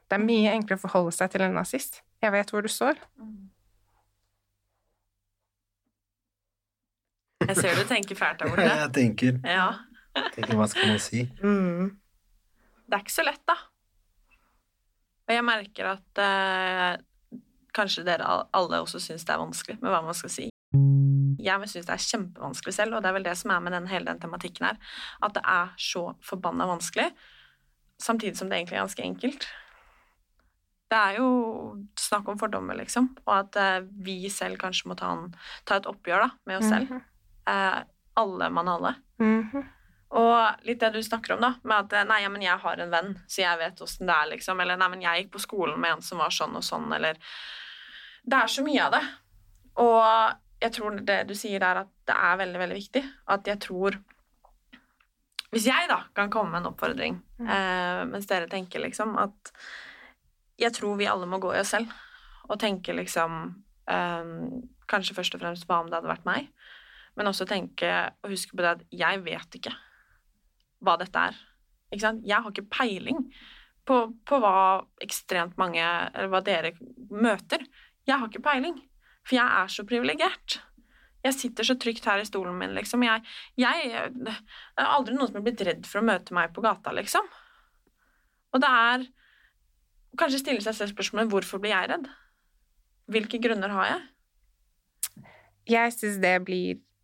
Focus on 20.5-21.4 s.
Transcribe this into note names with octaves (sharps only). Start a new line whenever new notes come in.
C#3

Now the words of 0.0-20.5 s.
Det er mye enklere å forholde seg til en nazist. Jeg vet hvor du står. Jeg ser du tenker fælt der borte. Jeg tenker, Ja. tenker hva skal man si? Det er ikke så lett, da. Og jeg merker at eh, kanskje dere alle også syns det er vanskelig med hva man skal si.